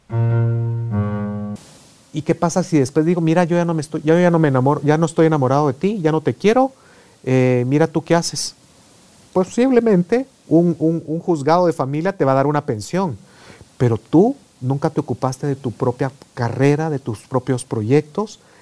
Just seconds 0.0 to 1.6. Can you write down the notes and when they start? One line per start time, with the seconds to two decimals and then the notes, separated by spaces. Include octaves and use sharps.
0.10 A#2
0.91 G#2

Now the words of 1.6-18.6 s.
¿Y qué pasa si después digo, mira, yo ya no me estoy, ya no me enamoro, ya no estoy enamorado de ti, ya no te quiero, eh, mira tú qué haces? Posiblemente un, un juzgado de familia te va a dar una pensión, pero tú nunca te ocupaste de tu propia carrera, de tus propios proyectos,